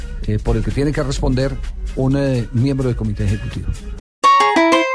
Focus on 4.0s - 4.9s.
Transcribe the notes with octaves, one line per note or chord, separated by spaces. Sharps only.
C#5 A#5
G#4
E4
C5 C6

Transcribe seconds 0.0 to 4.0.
eh, por el que tiene que responder un eh, miembro del comité ejecutivo.